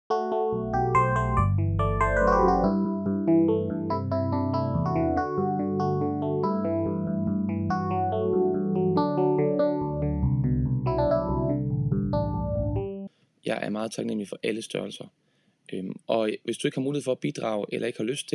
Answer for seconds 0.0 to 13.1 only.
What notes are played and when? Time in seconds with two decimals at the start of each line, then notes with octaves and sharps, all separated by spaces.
0.10 A3 F#4
0.32 A3
0.53 B1
0.73 B1 G4
0.95 B1 C5
1.16 A3 C5
1.37 G1 D5
1.58 E3
1.79 A3 D5
2.01 A3 C5
2.16 B4
2.21 F#2
2.27 F#4
2.32 G4
2.43 F#2
2.48 F#4
2.64 G2 E4
2.85 G2
3.06 G2
3.28 E3
3.48 A3
3.70 G2
3.90 C3 E4
4.11 C3 E4
4.32 C3 D4
4.53 A3 E4
4.74 E2
4.86 F#4
4.96 E3
5.16 D3 F#4
5.38 G2
5.59 D3
5.80 A3 F#4
6.01 D3
6.22 A3
6.43 G2 E4
6.65 E3
6.86 G2
7.07 G2
7.27 G2
7.49 E3
7.70 G2 F#4
7.91 F#3
8.12 A3
8.33 G2
8.54 G2
8.76 F#3
8.96 D3 D4
9.17 F#3
9.38 D3
9.59 D3 D4
9.81 D2
10.02 D3
10.23 C2
10.44 B2
10.65 C2
10.86 F#3 E4
10.98 D4
11.08 C2 E4
11.29 C2
11.49 D3
11.70 A1
11.92 G2
12.13 A1 D4
12.34 A1
12.55 A1
12.76 G3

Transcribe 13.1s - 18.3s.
Jeg er meget taknemmelig for alle størrelser. Øhm, og hvis du ikke har mulighed for at bidrage, eller ikke har lyst til